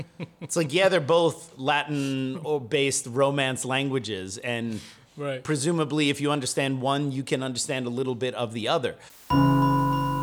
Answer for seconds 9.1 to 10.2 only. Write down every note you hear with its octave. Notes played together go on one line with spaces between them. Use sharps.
F#1 F#2 C#3 E3 B5
B5
B5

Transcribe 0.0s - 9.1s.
It's like yeah, they're both Latin or based Romance languages, and Right. presumably, if you understand one, you can understand a little bit of the other.